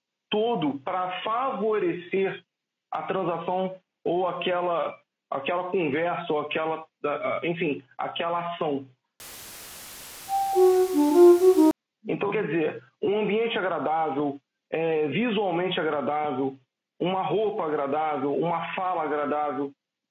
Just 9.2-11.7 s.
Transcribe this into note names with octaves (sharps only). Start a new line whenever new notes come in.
G5
F#4
D4
F4
F#4
D#4